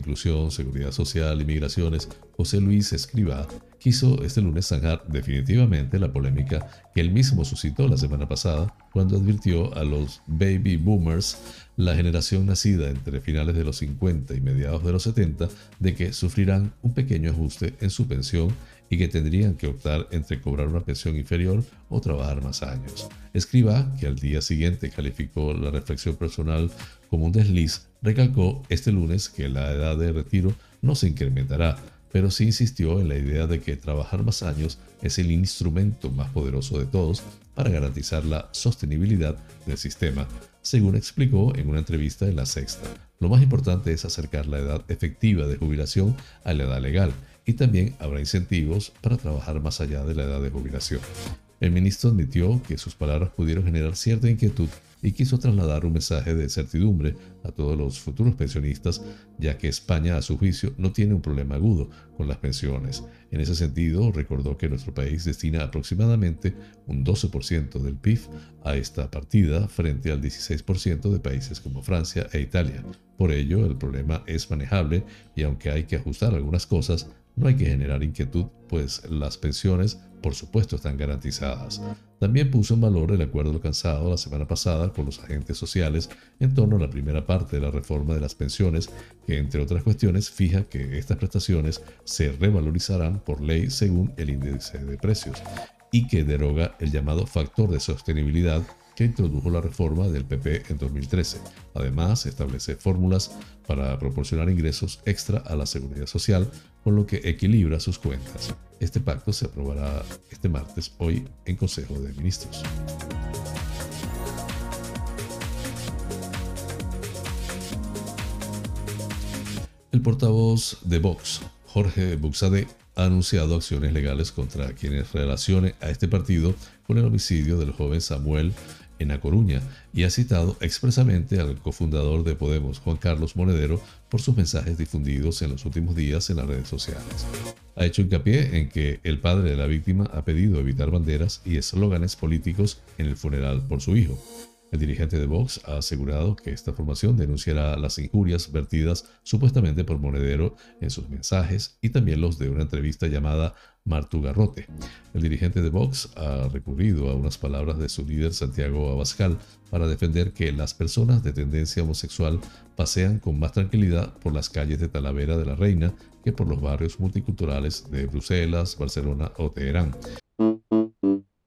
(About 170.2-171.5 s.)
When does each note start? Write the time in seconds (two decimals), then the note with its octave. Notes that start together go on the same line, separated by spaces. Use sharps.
170.39 A2
170.71 A2
171.03 G2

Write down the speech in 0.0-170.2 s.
Inclusión, Seguridad Social y Migraciones, José Luis Escribá, quiso este lunes zanjar definitivamente la polémica que él mismo suscitó la semana pasada cuando advirtió a los baby boomers, la generación nacida entre finales de los 50 y mediados de los 70, de que sufrirán un pequeño ajuste en su pensión y que tendrían que optar entre cobrar una pensión inferior o trabajar más años. Escriba, que al día siguiente calificó la reflexión personal como un desliz, recalcó este lunes que la edad de retiro no se incrementará, pero sí insistió en la idea de que trabajar más años es el instrumento más poderoso de todos para garantizar la sostenibilidad del sistema, según explicó en una entrevista en La Sexta. Lo más importante es acercar la edad efectiva de jubilación a la edad legal y también habrá incentivos para trabajar más allá de la edad de jubilación. El ministro admitió que sus palabras pudieron generar cierta inquietud y quiso trasladar un mensaje de certidumbre a todos los futuros pensionistas, ya que España, a su juicio, no tiene un problema agudo con las pensiones. En ese sentido, recordó que nuestro país destina aproximadamente un 12% del PIB a esta partida frente al 16% de países como Francia e Italia. Por ello, el problema es manejable y aunque hay que ajustar algunas cosas, no hay que generar inquietud, pues las pensiones, por supuesto, están garantizadas. También puso en valor el acuerdo alcanzado la semana pasada con los agentes sociales en torno a la primera parte de la reforma de las pensiones, que entre otras cuestiones fija que estas prestaciones se revalorizarán por ley según el índice de precios y que deroga el llamado factor de sostenibilidad que introdujo la reforma del PP en 2013. Además, establece fórmulas para proporcionar ingresos extra a la seguridad social, con lo que equilibra sus cuentas. Este pacto se aprobará este martes, hoy, en Consejo de Ministros. El portavoz de Vox, Jorge Buxade, ha anunciado acciones legales contra quienes relacionen a este partido con el homicidio del joven Samuel en A Coruña y ha citado expresamente al cofundador de Podemos, Juan Carlos Monedero, por sus mensajes difundidos en los últimos días en las redes sociales. Ha hecho hincapié en que el padre de la víctima ha pedido evitar banderas y eslóganes políticos en el funeral por su hijo. El dirigente de Vox ha asegurado que esta formación denunciará las injurias vertidas supuestamente por Monedero en sus mensajes y también los de una entrevista llamada Martu Garrote. El dirigente de Vox ha recurrido a unas palabras de su líder Santiago Abascal para defender que las personas de tendencia homosexual pasean con más tranquilidad por las calles de Talavera de la Reina que por los barrios multiculturales de Bruselas, Barcelona o Teherán.